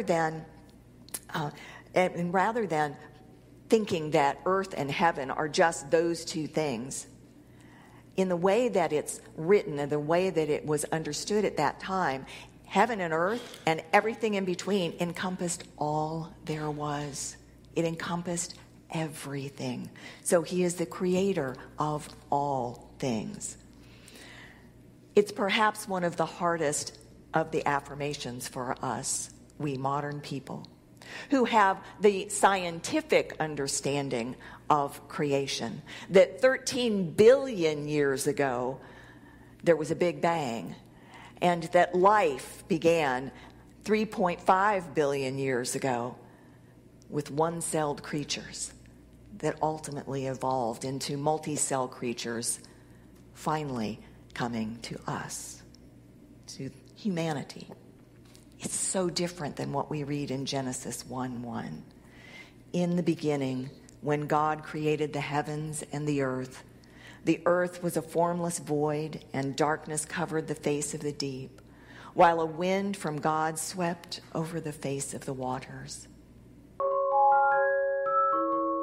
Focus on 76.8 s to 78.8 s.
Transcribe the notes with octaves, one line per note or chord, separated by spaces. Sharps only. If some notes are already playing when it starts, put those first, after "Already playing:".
Already playing: G4 C#5 C#6
C6
G#5
F6
G4 C#5 G#6
E6
E4 A#4 C#5 C#6
C#6